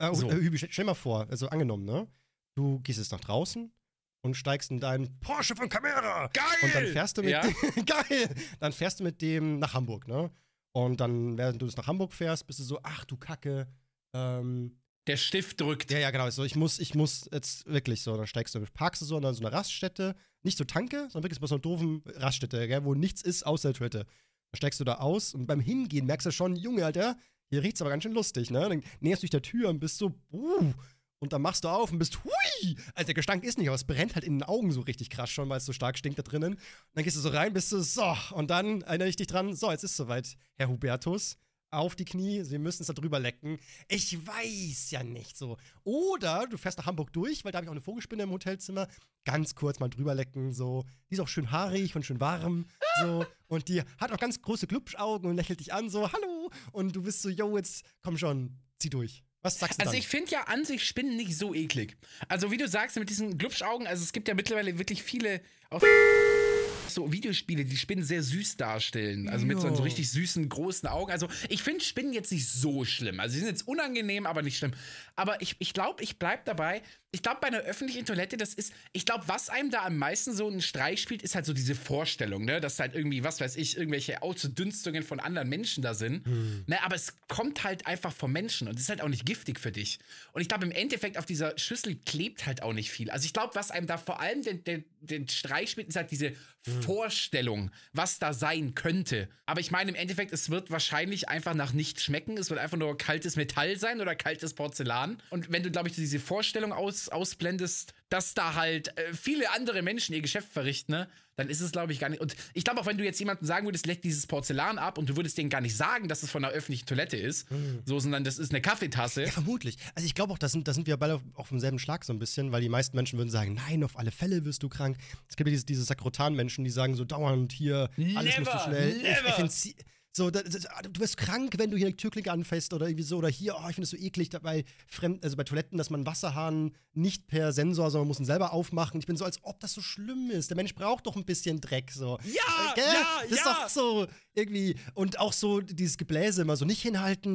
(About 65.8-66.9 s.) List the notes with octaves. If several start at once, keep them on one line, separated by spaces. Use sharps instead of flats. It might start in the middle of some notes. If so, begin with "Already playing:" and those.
G#4 A#4 F6 A6 B6 C7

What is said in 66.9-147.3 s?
so Videospiele, die Spinnen sehr süß darstellen. Also mit so, so richtig süßen, großen Augen. Also ich finde Spinnen jetzt nicht so schlimm. Also sie sind jetzt unangenehm, aber nicht schlimm. Aber ich, ich glaube, ich bleib dabei, ich glaube, bei einer öffentlichen Toilette, das ist, ich glaube, was einem da am meisten so einen Streich spielt, ist halt so diese Vorstellung, ne, dass halt irgendwie, was weiß ich, irgendwelche Ausdünstungen von anderen Menschen da sind. Hm. Ne, aber es kommt halt einfach vom Menschen und ist halt auch nicht giftig für dich. Und ich glaube, im Endeffekt auf dieser Schüssel klebt halt auch nicht viel. Also ich glaube, was einem da vor allem den, den, den Streich spielt, ist halt diese hm. Vorstellung, was da sein könnte. Aber ich meine, im Endeffekt, es wird wahrscheinlich einfach nach nichts schmecken. Es wird einfach nur kaltes Metall sein oder kaltes Porzellan. Und wenn du, glaube ich, diese Vorstellung aus aus, ausblendest, dass da halt äh, viele andere Menschen ihr Geschäft verrichten, ne, dann ist es, glaube ich, gar nicht. Und ich glaube auch, wenn du jetzt jemandem sagen würdest, leck dieses Porzellan ab und du würdest denen gar nicht sagen, dass es von einer öffentlichen Toilette ist, mhm. so, sondern das ist eine Kaffeetasse. Ja, vermutlich. Also ich glaube auch, da sind, da sind wir beide auch vom selben Schlag so ein bisschen, weil die meisten Menschen würden sagen, nein, auf alle Fälle wirst du krank. Es gibt ja diese, diese Sakrotan-Menschen, die sagen so dauernd hier, alles never, musst du schnell. Never. Ich, so, das, das, ah, du wirst krank, wenn du hier eine Türklinke anfasst oder irgendwie so. Oder hier, oh, ich finde es so eklig bei Fremd, also bei Toiletten, dass man Wasserhahn nicht per Sensor, sondern muss ihn selber aufmachen. Ich bin so, als ob das so schlimm ist. Der Mensch braucht doch ein bisschen Dreck. So. Ja, äh, ja, Das ist doch so irgendwie. Und auch so dieses Gebläse immer so nicht hinhalten.